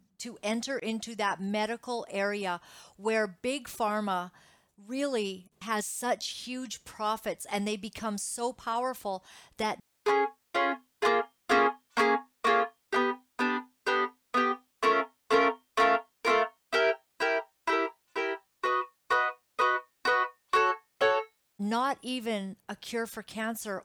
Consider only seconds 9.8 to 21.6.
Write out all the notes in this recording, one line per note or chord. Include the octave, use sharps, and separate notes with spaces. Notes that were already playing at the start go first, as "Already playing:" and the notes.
C#4 F4 G#4
C#4 F4 G#4
A#3 C#4 F4 G#4
A#3 C#4 F4 G#4
A#3 C#4 F4 G#4
A#3 C#4 F4 G#4
B3 D4 G4
B3 D4 G4
B3 D4 G4
B3 D4 G4
A3 C#4 F4 A#4
A3 C#4 F4 A#4
A3 C#4 F4 A#4
A3 C#4 F4 A#4
E4 G4 A#4
E4 G4 A#4
E4 G4 A#4
E4 G4 A#4
F#4 B4 D#5
F#4 B4 D#5
F#4 B4 D#5
F#4 B4 D#5
F#4 A4 C#5
F#4 A4 C#5